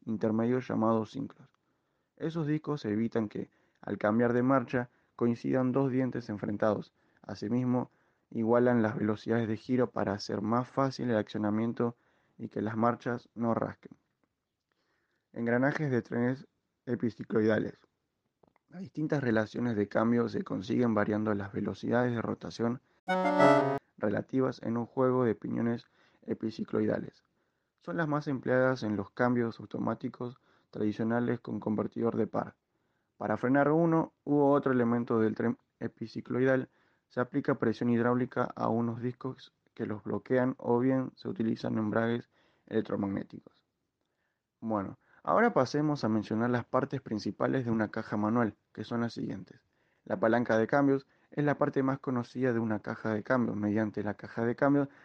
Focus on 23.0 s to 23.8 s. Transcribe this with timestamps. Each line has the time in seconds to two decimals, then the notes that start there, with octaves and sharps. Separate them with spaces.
23.09 F#3 F#5
23.24 D4 F5
23.39 C#3 E5
23.55 C3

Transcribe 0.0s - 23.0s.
intermedios llamados ciclos. Esos discos evitan que, al cambiar de marcha, coincidan dos dientes enfrentados. Asimismo, igualan las velocidades de giro para hacer más fácil el accionamiento y que las marchas no rasquen. Engranajes de trenes epicicloidales. Las distintas relaciones de cambio se consiguen variando las velocidades de rotación